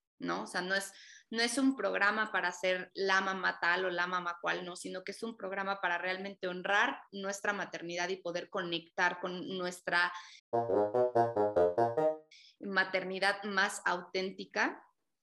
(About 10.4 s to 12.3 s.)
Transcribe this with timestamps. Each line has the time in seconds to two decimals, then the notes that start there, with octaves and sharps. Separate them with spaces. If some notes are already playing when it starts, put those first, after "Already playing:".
10.53 A#2
10.69 F#2
10.73 G#2
10.94 B2
11.15 A#2
11.36 G#2
11.56 F2
11.77 A#2
11.97 D#3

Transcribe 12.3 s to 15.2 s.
maternidad más auténtica